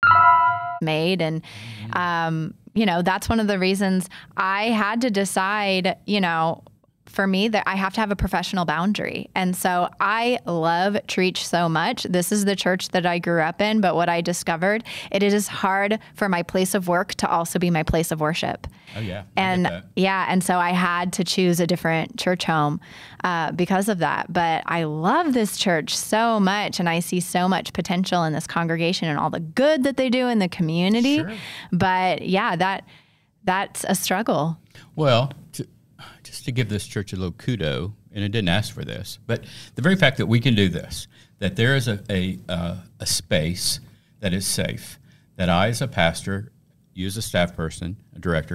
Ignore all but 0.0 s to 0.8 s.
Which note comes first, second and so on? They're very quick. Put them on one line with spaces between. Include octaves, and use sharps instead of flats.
F6 E6 B5 F5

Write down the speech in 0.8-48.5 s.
made and mm-hmm. um, you know that's one of the reasons I had to decide you know for me that I have to have a professional boundary. And so I love Trietsch so much. This is the church that I grew up in, but what I discovered, it is hard for my place of work to also be my place of worship. Oh yeah. And yeah, and so I had to choose a different church home uh, because of that. But I love this church so much, and I see so much potential in this congregation and all the good that they do in the community. Sure. But yeah, that that's a struggle. Well, to, just to give this church a little kudo, and it didn't ask for this, but the very fact that we can do this, that there is a, a, uh, a space that is safe, that I, as a pastor, you as a staff person, a director,